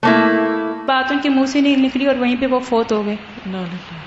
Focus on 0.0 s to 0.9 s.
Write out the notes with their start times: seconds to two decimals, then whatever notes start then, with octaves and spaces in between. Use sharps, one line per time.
0.03 A3 A#3 E4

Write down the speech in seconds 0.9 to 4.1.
بات ان کے منہ سے نہیں نکلی اور وہیں پہ وہ فوت ہو گئے